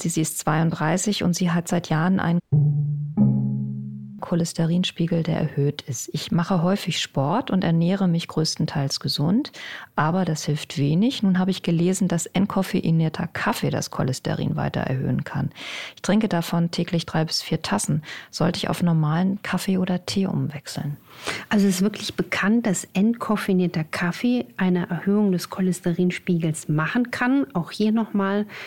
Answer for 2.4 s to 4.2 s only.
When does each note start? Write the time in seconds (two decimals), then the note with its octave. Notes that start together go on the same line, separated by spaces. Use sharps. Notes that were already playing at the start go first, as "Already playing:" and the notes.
2.52 B2 D3 D#3
3.17 C3 G3 G#3